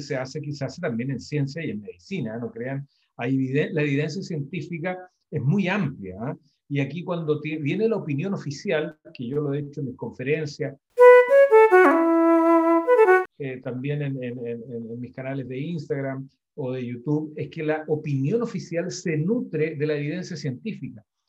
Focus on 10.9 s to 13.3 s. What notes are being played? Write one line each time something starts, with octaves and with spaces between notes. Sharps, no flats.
B4
C#5
A4
F#4
C#4
E4
B4
A4
F#4